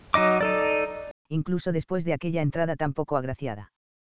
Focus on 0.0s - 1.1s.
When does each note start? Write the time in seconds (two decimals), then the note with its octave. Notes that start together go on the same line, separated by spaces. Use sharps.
0.14 F#3 D#4 D#5 D6
0.41 D#4 A4 D5